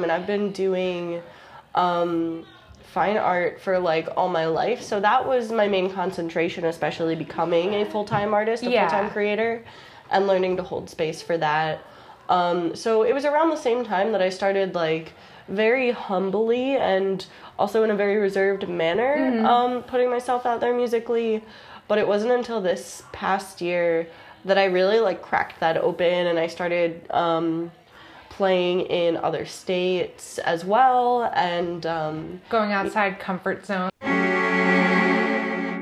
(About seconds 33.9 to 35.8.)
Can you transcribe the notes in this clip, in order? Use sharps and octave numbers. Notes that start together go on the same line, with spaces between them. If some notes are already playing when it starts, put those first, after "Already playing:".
F#3 A3 C#4 G4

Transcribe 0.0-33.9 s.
And I've been doing um, fine art for like all my life. So that was my main concentration, especially becoming a full time artist, a Yeah. full time creator, and learning to hold space for that. Um, so it was around the same time that I started like very humbly and also in a very reserved manner um, putting myself out there musically. But it wasn't until this past year that I really like cracked that open and I started um, playing in other states as well and um, Going outside comfort zone.